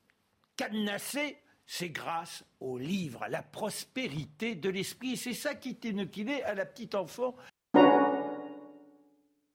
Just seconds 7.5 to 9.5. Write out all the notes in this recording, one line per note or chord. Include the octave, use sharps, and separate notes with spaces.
C#4 D4 F#4 B4 A#5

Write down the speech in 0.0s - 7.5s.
cadenasser, c'est grâce aux livres, à la prospérité de l'esprit. c'est ça qui est inoculé à la petite enfant.